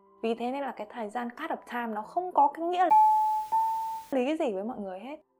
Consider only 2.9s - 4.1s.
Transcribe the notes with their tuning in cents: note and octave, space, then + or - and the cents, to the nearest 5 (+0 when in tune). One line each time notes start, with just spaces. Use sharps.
A5 -35
A5 +25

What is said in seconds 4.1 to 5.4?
lý gì với mọi người hết